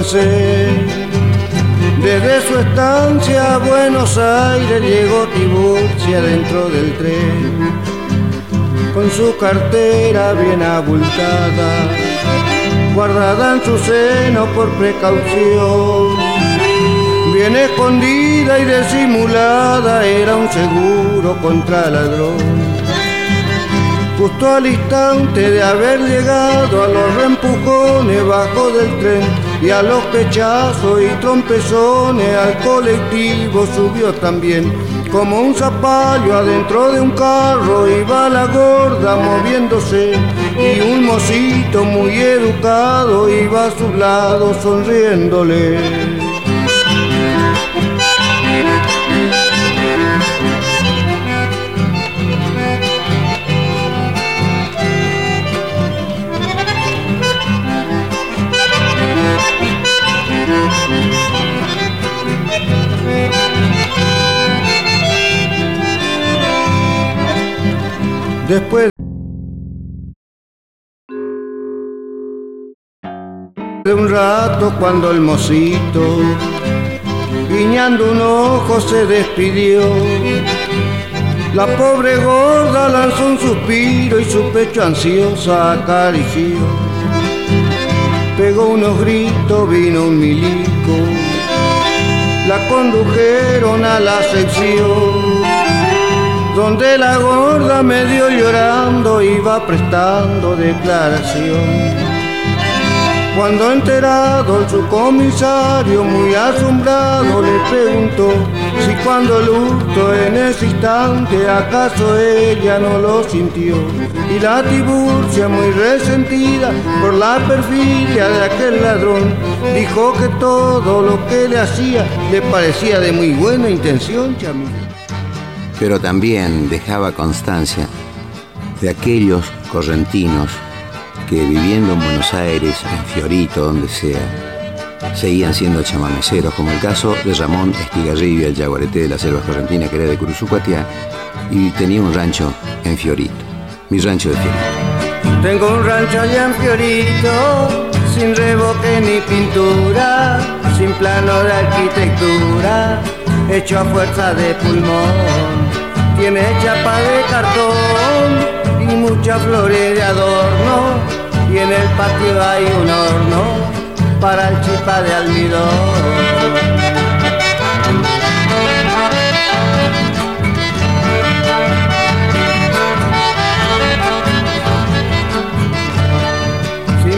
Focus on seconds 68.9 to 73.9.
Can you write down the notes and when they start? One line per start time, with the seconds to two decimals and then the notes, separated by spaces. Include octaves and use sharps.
68.99 C2 F2
71.09 C4 F#4 G#4
73.04 F#2 F5 G5
73.57 G3 A3 D#4 A4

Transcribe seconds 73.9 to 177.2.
de un rato cuando el mocito, guiñando un ojo, se despidió, la pobre gorda lanzó un suspiro y su pecho ansiosa acarició. Pegó unos gritos, vino un milico, la condujeron a la sección, donde la gorda medio llorando iba prestando declaración. Cuando enterado el subcomisario, muy asombrado, le preguntó si cuando luto en ese instante acaso ella no lo sintió. Y la Tiburcia, muy resentida por la perfidia de aquel ladrón, dijo que todo lo que le hacía le parecía de muy buena intención, chamito. pero también dejaba constancia de aquellos correntinos que viviendo en Buenos Aires, en Fiorito, donde sea, seguían siendo chamameceros, como el caso de Ramón Estigarrillo, el jaguarete de la selva correntina, que era de Curuzucuatiá, y tenía un rancho en Fiorito, mi rancho de Fiorito. Tengo un rancho allá en Fiorito, sin revoque ni pintura, sin plano de arquitectura, hecho a fuerza de pulmón. Tiene chapa de cartón y muchas flores de adorno y en el patio hay un horno para el chipa de almidón. Si